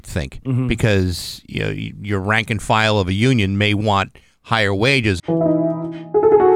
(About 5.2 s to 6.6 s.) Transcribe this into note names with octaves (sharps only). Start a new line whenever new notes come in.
E3
E4
D#4
G#4
A4
G#4
F#4